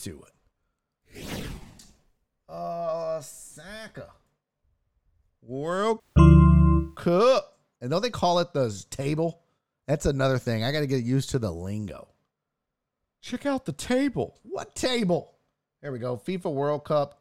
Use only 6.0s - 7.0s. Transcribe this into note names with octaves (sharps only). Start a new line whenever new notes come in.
D2 D3 F3 E4 C6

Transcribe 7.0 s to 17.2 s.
Cup. And don't they call it the table? That's another thing. I got to get used to the lingo. Check out the table. What table? There we go. FIFA World Cup